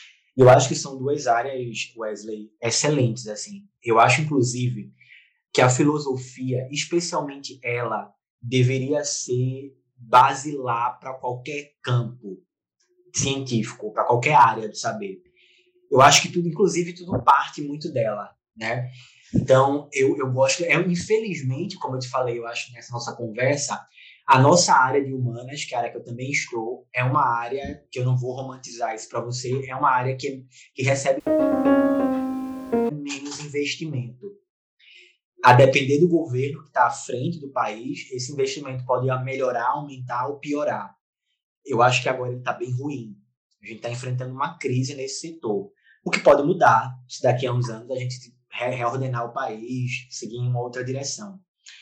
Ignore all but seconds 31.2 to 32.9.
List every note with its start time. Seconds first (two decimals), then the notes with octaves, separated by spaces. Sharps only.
31.27 D#4
31.39 C#4
31.52 C4
31.65 C#4
31.99 C4
32.72 A#3